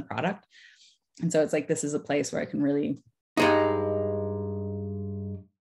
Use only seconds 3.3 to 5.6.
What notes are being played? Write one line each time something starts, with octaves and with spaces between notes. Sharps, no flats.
G2 G#3 D#4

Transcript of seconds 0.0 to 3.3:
product. And so it's like this is a place where i can really